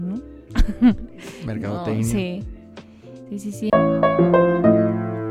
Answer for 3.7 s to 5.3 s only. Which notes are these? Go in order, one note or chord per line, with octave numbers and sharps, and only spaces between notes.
A1 C#5
C#5
F3
C5
A2 D#5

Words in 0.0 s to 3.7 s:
no? Mercadotecnia. No, sí. Sí, sí, sí.